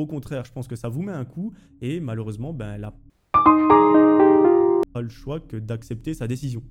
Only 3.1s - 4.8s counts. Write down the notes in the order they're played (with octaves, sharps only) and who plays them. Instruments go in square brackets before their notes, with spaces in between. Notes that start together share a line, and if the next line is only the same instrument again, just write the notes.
[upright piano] D6
[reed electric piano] D#4 [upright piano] C6 D#6
[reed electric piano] G#4 [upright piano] A#5 D6
[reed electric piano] D#4
G4
F4